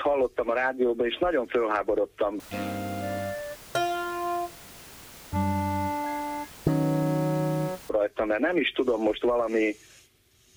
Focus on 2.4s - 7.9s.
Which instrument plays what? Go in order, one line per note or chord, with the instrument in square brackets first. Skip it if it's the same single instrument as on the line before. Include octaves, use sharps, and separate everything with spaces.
[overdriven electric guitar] G2 [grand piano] A#3 C4 D#4 [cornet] F5
[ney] D5
[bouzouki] F4
[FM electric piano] F#2 G3 [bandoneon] D4
[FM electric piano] F5 G#6 C7
[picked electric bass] D#3 [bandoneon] F#3 [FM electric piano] C#4 F#4 B4